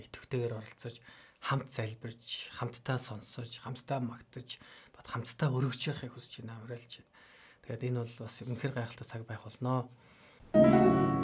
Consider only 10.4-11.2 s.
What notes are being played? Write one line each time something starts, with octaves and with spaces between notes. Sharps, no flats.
D#2 C#3 E3 A3 D#4
E4
F#4
G#1 F#2 C#3 F#4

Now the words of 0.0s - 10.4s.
итгэвтэйгээр оролцож хамт залбирч, хамтдаа сонсож, хамтдаа магтаж, бат хамтдаа өргөж яхахыг хүсэж байна, уриалж байна. Тэгээд энэ бол бас үнэхэр гайхалтай цаг байх болноо.